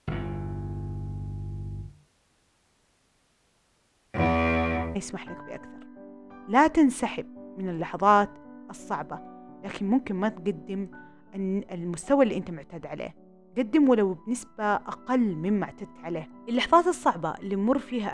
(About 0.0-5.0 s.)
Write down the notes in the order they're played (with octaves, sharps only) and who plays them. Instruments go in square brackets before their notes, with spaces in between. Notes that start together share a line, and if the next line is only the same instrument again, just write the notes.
[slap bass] G1 E2
[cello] E2